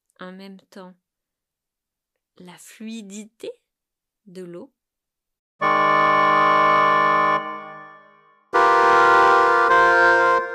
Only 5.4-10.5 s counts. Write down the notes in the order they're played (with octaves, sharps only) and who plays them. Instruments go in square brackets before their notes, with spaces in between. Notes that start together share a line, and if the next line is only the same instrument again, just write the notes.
[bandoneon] D#3 G#3 D5 C#6
[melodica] F4 G4 A#4 B4
F4 A#4 C5